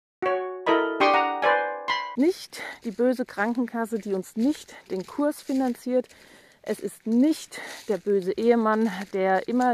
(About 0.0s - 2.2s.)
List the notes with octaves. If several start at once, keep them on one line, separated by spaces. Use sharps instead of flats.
F#4 C#5
E4 A4 A#4 D#5 B5
D4 G4 G5 C6 C#6 D#6
F#5 A#5
B4 C5 D5 G#5
B5 C6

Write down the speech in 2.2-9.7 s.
nicht die böse Krankenkasse, die uns nicht den Kurs finanziert. Es ist nicht der böse Ehemann, der immer